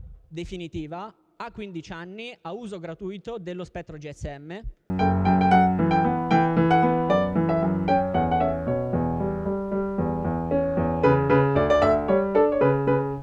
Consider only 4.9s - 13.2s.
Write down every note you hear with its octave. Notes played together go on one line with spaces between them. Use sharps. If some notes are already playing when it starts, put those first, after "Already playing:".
Already playing: F#2
F#1 G5
F#2 G5
G5
F#2 F#5
E3
G5
B3
E3 G5
E3
F#5
B3
F#2 D5
E3
E5
F#2
C#4 G5
E2 F#5
F#5
C#4 E5
B2 C#5
E2
G3
G3
G3
E2
E2
C#4
E2
C#3 B4
C#3 B4
D2 D5
D5
D2 E5
G3 C#5
D4 A4
C#5
C#3 B4
C#3 B4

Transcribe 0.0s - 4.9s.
definitiva a 15 anni a uso gratuito dello spettro GSM,